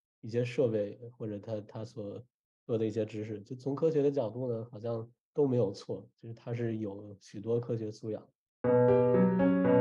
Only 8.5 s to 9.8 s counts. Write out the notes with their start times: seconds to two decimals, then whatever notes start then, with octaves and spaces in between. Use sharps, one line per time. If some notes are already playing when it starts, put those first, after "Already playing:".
8.64 B2
8.88 G4
9.14 F#3
9.39 C#4
9.64 B2